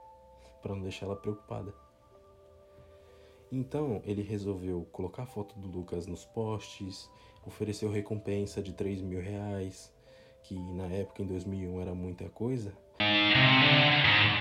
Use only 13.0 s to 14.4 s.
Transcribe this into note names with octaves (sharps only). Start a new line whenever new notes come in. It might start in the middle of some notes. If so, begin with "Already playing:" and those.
Already playing: G#2
C3
D3
G#2